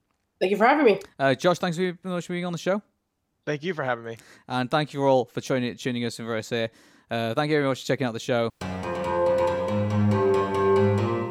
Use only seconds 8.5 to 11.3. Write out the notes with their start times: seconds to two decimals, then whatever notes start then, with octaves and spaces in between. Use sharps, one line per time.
8.61 F#2
8.83 F2
8.95 F#2
9.04 F2
9.26 F#2
9.38 F2
9.47 F#2
9.68 G#2
9.90 G#2
10.11 G2
10.34 G2
10.54 G2
10.76 G#2
10.98 A#2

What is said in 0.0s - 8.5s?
Thank you for having me. Uh, Josh, thanks very much for being on the show. thank you for having me. And thank you all for tuning, tuning us in for us here. Uh, thank you very much for checking out the show.